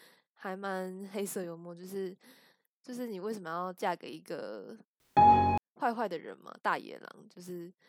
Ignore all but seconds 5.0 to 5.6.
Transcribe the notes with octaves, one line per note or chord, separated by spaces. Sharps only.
F#1 G#5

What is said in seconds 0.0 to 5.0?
还蛮黑色幽默，就是就是你为什么要嫁给一个？